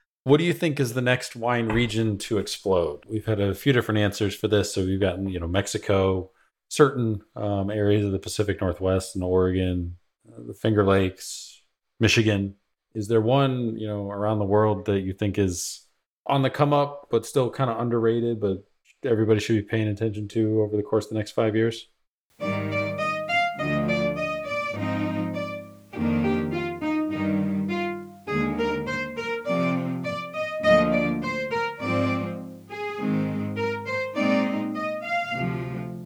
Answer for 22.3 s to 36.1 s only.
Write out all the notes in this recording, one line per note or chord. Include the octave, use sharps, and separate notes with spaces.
G#2 D#3 G3 D5
D5
D#5
F5
D2 D3 F3 D#5
D5
D#5
D5
G#2 F3 C4 D#4
D5
F2 D#3 A#3 D4 G4
G4
F4
D#4
G2 D#3 G3 D#4
F4
D#2 D3 G#3 G#4
A#4
C5
A#4
C3 F3 C4 D5
D5
D#5
D2 D3 F3 A#3 D#5
D5
C5
A#4
G#2 F3 G#3 C4 D5
G#4
G#2 D#3 G#3 C4
A#4
C5
A#2 G#3 C4 D#4 D5
D#5
F5
D2 C3 F3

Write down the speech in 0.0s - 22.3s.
What do you think is the next wine region to explode? We've had a few different answers for this. So we've gotten, you know, Mexico, certain um, areas of the Pacific Northwest and Oregon, uh, the Finger Lakes, Michigan. Is there one, you know, around the world that you think is on the come up, but still kind of underrated, but everybody should be paying attention to over the course of the next five years?